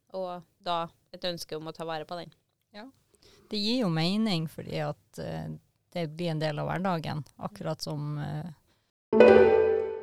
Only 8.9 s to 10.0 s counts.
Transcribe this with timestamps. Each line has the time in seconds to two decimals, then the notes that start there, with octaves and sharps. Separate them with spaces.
9.13 A3
9.20 B4
9.28 G4
9.35 A4